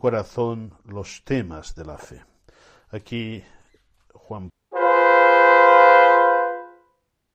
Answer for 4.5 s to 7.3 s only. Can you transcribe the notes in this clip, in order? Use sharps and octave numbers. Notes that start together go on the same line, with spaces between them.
F4 G#4 B4 C5